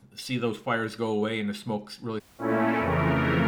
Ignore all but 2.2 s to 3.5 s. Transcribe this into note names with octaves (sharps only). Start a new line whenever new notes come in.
A#2 A3 C#4 E4
F2 C#3 E3 A3 A#4